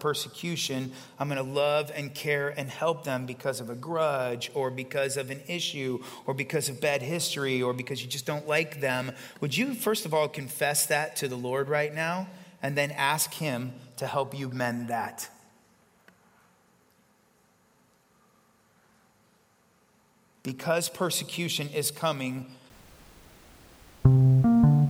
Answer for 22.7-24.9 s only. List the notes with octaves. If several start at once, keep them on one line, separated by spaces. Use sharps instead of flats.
C3
A#3
D3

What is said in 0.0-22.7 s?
persecution, I'm going to love and care and help them because of a grudge or because of an issue or because of bad history or because you just don't like them. Would you, first of all, confess that to the Lord right now and then ask Him to help you mend that? Because persecution is coming,